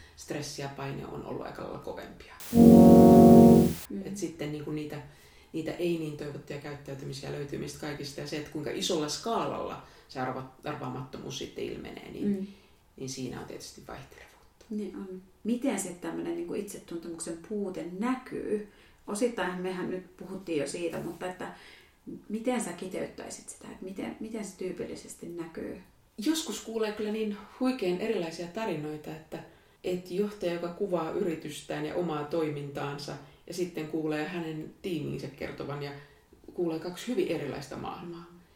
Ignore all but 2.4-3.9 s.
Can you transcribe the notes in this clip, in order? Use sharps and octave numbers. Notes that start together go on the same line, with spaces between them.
F#1 E2 C#3 F#3 A#3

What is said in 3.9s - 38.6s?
Mm. Mm. Et sitten niin kuin niitä, niitä ei niin toivottuja käyttäytymisiä löytyy mistä kaikista, ja se, että kuinka isolla skaalalla se arva, arvaamattomuus sitten ilmenee, niin, Mm. niin siinä on tietysti vaihtelevuutta. Niin on. Miten sitten tämmöinen niin itsetuntemuksen puute näkyy? Osittain mehän nyt puhuttiin jo siitä, mutta että miten sä kiteyttäisit sitä, että miten, miten se tyypillisesti näkyy? Joskus kuulee kyllä niin huikein erilaisia tarinoita, että, että johtaja, joka kuvaa yritystään ja omaa toimintaansa, ja sitten kuulee hänen tiimiinsä kertovan ja kuulee kaksi hyvin erilaista maailmaa.